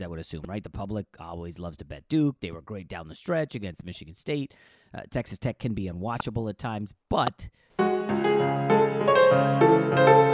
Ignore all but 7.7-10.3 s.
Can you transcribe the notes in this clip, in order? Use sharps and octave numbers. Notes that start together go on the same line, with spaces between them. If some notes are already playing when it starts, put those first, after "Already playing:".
G#3 F#4
C#2
G#4
C#3
G#3 A4
G#3
C#5
C5
C#3
E3 A4
C#3
C5
A4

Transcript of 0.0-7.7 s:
I would assume, right? The public always loves to bet Duke. They were great down the stretch against Michigan State. Uh, Texas Tech can be unwatchable at times, but